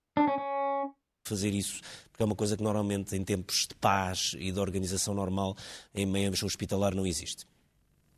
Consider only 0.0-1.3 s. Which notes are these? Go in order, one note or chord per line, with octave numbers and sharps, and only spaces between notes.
D4
C#4
C#4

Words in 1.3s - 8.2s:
fazer isso, porque é uma coisa que normalmente em tempos de paz e de organização normal em meio hospitalar não existe.